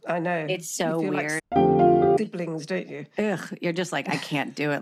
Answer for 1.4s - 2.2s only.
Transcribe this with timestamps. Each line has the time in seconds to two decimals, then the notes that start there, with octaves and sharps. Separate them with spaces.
1.52 F5
1.55 F2 D3 F3 A3 G4 G5
1.79 F4 F5
2.02 G4